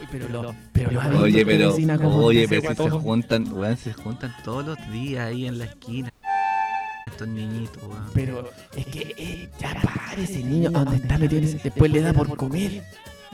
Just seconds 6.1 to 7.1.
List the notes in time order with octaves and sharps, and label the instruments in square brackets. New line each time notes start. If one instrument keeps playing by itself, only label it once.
[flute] G5 [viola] A5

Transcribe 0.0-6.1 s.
Pero lo, pero lo Oye, pero, oye, pero si se juntan, weón, se juntan todos los días ahí en la esquina